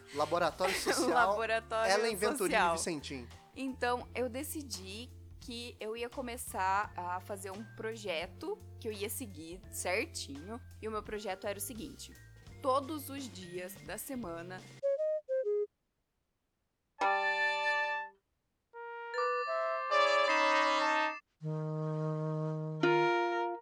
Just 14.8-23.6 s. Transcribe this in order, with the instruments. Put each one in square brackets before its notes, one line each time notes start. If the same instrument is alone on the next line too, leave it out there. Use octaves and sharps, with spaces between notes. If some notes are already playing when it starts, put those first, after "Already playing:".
[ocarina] C#5
D#5
C5
G#4
[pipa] G3 [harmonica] D5 [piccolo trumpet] A5
[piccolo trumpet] A#4
[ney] B4 [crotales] D6 A6
[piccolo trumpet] C5 [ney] E5
[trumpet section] E4 G#4 D5 [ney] C#5 [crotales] D6
[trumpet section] C#4 D#4 [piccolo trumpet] B5 [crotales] A6 C7 E7
[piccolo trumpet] A5
[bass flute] D#3
[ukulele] F4 [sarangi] A#4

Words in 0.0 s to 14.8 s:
Laboratório social. Laboratório Ela Venturinho Vicentim. Então eu decidi que eu ia começar a fazer um projeto que eu ia seguir certinho. E o meu projeto era o seguinte: todos os dias da semana